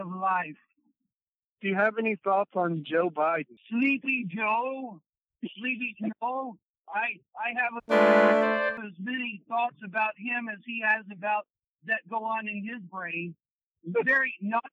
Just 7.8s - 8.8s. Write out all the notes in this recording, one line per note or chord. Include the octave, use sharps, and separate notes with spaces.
G#3 A3 D4 F4 B4
C5 D5